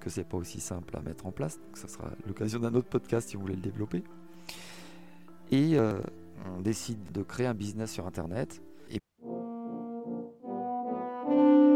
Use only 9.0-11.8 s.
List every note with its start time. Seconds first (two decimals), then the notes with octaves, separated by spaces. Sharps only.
9.21 E2 C3 F3 A#3
9.61 F#2 D3 F3 A3
10.02 F#2 D3 F3 A#3
10.43 A#2 G3 A#3 B3
10.83 A2 F#3 A3 B3
11.24 F#2 D3 F#3 C4 D4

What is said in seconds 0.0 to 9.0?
que c'est pas aussi simple à mettre en place. Donc ça sera l'occasion d'un autre podcast si vous voulez le développer. Et euh, on décide de créer un business sur Internet. Et